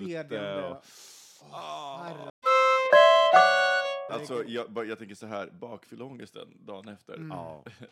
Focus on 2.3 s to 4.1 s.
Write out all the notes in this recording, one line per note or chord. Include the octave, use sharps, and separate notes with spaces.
C5 E6
D5 E5 C6
C#5 F#5 D6 F#6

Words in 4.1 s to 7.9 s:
Alltså, jag, jag tänker så här, bakfylleångesten dagen efter. ja.